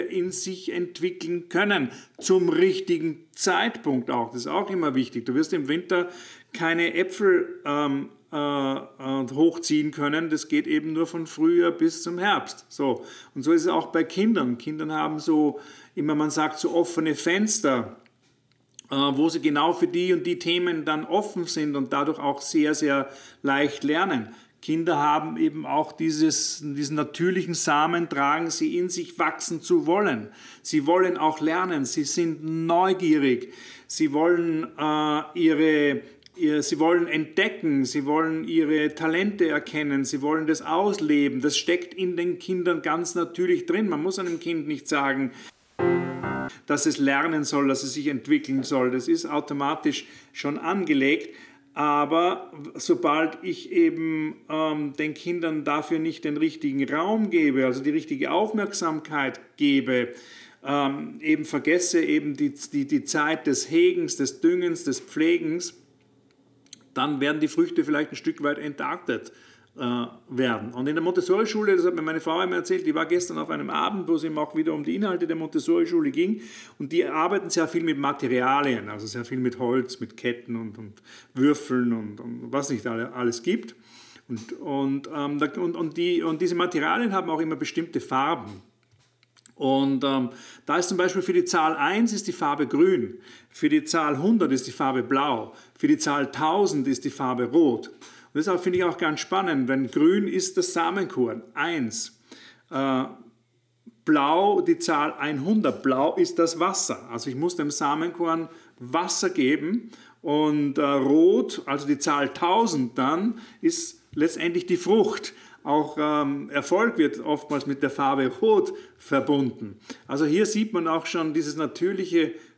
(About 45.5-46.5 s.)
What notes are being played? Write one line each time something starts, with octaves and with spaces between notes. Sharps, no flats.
C3 F3
C2